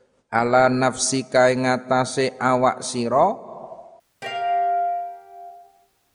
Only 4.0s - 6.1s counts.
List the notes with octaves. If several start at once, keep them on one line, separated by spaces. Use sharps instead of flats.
G4 A#4 F5